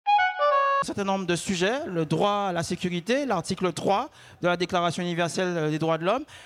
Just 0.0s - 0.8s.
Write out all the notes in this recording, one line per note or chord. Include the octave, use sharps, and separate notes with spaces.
G#5
F#5
D5
C#5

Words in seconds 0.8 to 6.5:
certain nombre de sujets, le droit à la sécurité, l'article 3 de la déclaration universelle des droits de l'homme.